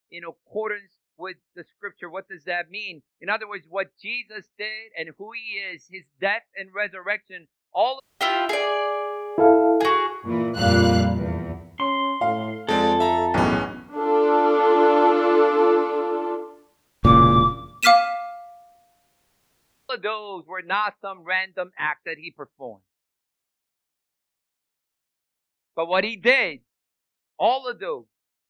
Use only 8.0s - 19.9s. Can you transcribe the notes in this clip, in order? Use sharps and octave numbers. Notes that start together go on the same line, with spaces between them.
E4 F4 G4
G#4 D5
E4 A4 F5
F#4 G#4
A#2 E3
F2 A#2 G3 F5 F#6
E2
C#4 C6
A2 F5
F2 G#3 C4 A4 D5
E5 A#5
B1 E2 A2 B3 C#4
D4 F4 A4
E1 A#2 C#3 D6
F5 D6 F6 B6 D#7 E7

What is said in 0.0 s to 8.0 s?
In accordance with the scripture. What does that mean? In other words, what Jesus did and who he is, his death and resurrection, all